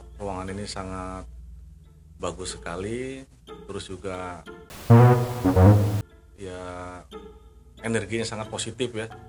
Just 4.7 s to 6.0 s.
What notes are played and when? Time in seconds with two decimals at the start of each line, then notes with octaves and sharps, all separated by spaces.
4.90 A#2
4.99 B2
5.45 F#2
5.56 F#2
5.66 G#2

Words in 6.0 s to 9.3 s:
ya energinya sangat positif ya